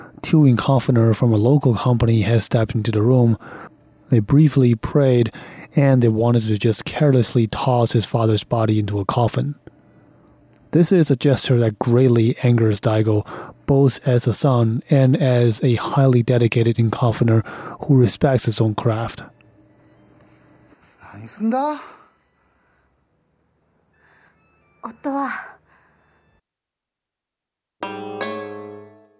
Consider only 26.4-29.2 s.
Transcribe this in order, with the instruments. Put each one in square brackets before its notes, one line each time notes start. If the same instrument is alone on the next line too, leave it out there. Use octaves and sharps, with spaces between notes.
[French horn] G#2 [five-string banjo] G3
[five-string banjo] A3 C#5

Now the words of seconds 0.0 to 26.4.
Chewing Coffiner from a local company has stepped into the room. They briefly prayed and they wanted to just carelessly toss his father's body into a coffin. This is a gesture that greatly angers Daigo, both as a son and as a highly dedicated encofiner who respects his own craft. 何すんだ夫は